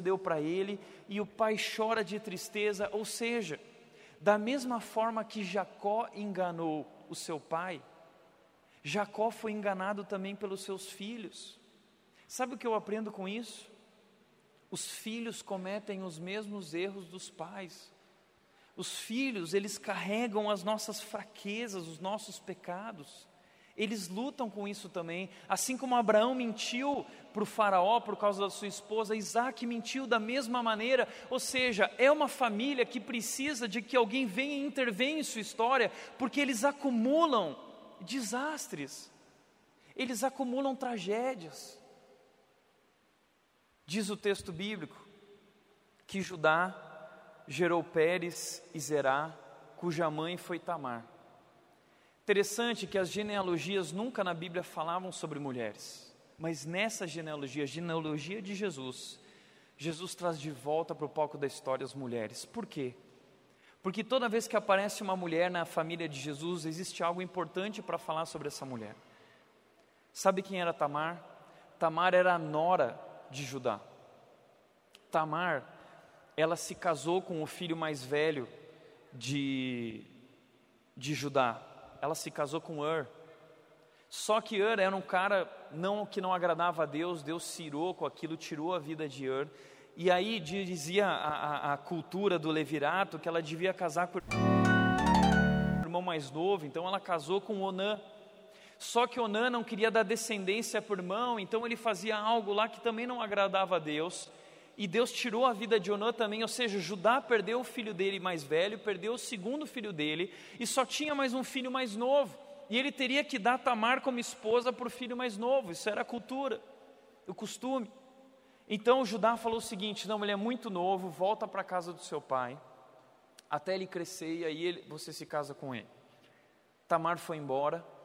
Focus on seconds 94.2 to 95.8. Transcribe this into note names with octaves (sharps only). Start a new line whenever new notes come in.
A2 F#3 C4 F#4 D5
F#5
D2 D3 F#3 A5
A#5
A5
G5
F#5